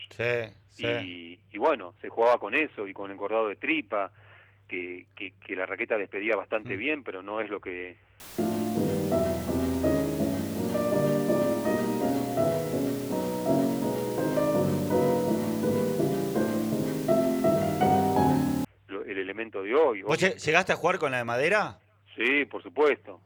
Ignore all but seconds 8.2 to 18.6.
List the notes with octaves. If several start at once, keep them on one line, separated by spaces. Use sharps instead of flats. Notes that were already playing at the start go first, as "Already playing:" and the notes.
A2 F3 A3 D4 F5
G2 D#3 G3 B3
E2 B2 F#3 E5
E2 C3 E3
D#3 G#3 C#4 E4 D#5
G2 E3 A3 C#4
A#2 F#3 A#3 D4
D5
D3 G3 A#3 D5
A2 F3 G#3 C4 D#4 D5
B2 G3 A#3 D#4 D#5
B2 G#3 C#4 F5
G#2 D#3 G#3 B3 E5
B2 G#3 C#4
B2 F#3 B3 D#4
C#3 F#3 A#3 C#4 E4 E5
B2 G#3 B3 D#4
D#3 G#3 C4 D#4 C5
D5
G2 D3 F#3 A#3
C#3 F#3 A#3 D#4 B4
A2 E3 A3 D4
G#2 D#3 G3 A#3 B4
C#3 E3 G3
A2 E3 A3 D4 C5
C3 D#3 G#3
C3 F3 A3 E5
G2 D#3 G3 E5
F5
G2 D#3 G3 C4 D#4 F#5
F2 D3 F#3 A3 C4 G#5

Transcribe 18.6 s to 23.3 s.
el elemento de hoy. ¿Vos llegaste a jugar con la de madera? Sí, por supuesto.